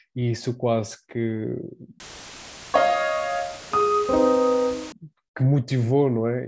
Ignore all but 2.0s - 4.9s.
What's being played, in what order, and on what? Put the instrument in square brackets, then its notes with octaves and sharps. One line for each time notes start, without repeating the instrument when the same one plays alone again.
[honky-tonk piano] C#5 D#5 F5
[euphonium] G#4 [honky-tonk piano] D#6
[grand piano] C4 D#4 [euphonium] B4